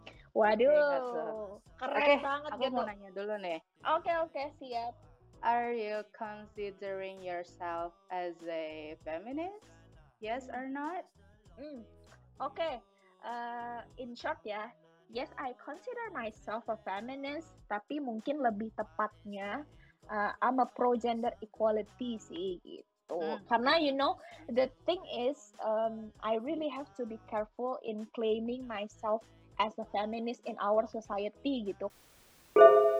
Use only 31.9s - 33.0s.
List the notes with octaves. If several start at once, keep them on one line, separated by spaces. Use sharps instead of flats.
G#4 C5 E5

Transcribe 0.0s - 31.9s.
Oke, Waduh, keren Oke, banget Aku gitu. mau nanya dulu nih. Oke oke siap. Are you considering yourself as a feminist? Yes or not? Hmm. Oke, eh, in short ya, yes I consider myself a feminist, tapi mungkin lebih tepatnya eh, I'm a pro gender equality sih gitu. Hmm. Karena you know the thing is, um, I really have to be careful in claiming myself as a feminist in our society gitu.